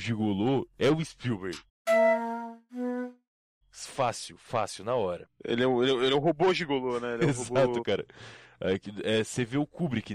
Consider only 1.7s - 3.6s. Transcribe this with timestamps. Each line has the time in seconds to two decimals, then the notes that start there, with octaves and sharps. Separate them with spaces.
1.87 A#3 E5
2.71 B3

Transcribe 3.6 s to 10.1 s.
Fácil, fácil, na hora. Ele é um, ele é um robô gigolô, né? É um Exato, robô... cara. É, é, você vê o Kubrick